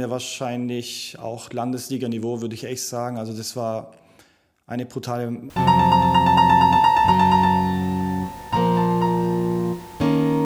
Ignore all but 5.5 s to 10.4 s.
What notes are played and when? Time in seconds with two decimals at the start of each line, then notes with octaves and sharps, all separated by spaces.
5.56 F2 C3 F#3 A5
5.67 A#5
5.79 A5
5.92 A#5
6.02 A5
6.14 A#5
6.26 A5
6.37 A#5
6.50 A5
6.61 A#5
6.72 A5
6.84 A#5
6.96 A5
7.04 F#2 C#3 F#3 A#5
7.19 A5
7.31 A#5
7.43 A5
8.52 A#2 F3 A#3 A#5
8.77 A5
9.01 A#5
10.00 D#3 A#3 C#4